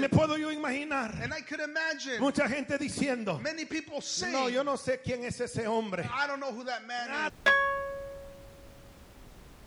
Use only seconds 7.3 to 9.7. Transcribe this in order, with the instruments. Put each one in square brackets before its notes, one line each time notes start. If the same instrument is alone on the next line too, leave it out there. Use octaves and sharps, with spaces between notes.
[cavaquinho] C#5 C#6